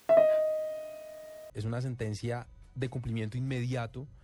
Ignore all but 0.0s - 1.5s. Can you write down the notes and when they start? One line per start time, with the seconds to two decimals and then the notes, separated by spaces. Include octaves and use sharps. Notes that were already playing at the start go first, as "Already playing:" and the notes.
0.09 E5
0.17 D#5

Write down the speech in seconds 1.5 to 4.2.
Es una sentencia de cumplimiento inmediato,